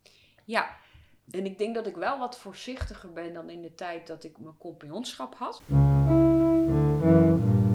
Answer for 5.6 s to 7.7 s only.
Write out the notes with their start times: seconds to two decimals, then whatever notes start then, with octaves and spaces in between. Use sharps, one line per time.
5.70 C#2 C#3
6.07 E4
6.66 D2 D3
7.03 F#2 E3
7.40 G2 A#2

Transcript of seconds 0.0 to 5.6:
Ja. En ik denk dat ik wel wat voorzichtiger ben dan in de tijd dat ik mijn compagnonschap had.